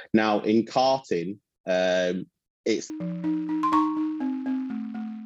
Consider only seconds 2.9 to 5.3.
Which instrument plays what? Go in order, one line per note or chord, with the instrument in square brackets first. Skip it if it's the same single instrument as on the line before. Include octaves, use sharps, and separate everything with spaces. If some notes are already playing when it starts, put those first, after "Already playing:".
Already playing: [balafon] D#4
F3
D#4
D#4
C6
D#4 A#5 C#6
D#4
C4
C4
A3
A3